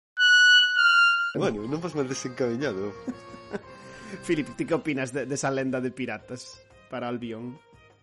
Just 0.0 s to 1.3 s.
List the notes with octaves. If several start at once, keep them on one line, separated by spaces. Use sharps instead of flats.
F#6
F6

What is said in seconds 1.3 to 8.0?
bueno, ¿no? bueno, non vos me desencabeñado. Filip, ti que opinas de, desa lenda de piratas para Albion?